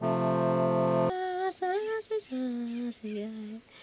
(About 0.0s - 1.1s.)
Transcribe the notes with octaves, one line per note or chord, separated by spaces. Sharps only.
C3 F3 A3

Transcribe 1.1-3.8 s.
sa si sa si e